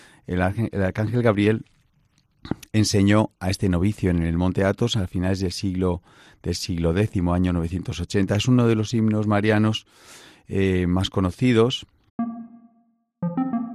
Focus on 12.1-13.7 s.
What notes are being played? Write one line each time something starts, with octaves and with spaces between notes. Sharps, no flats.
A#3
F3
C4
A#3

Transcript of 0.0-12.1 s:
el, arcángel Gabriel enseñó a este novicio en el Monte Athos a finales del siglo del siglo X, año 980. Es uno de los himnos marianos eh, más conocidos,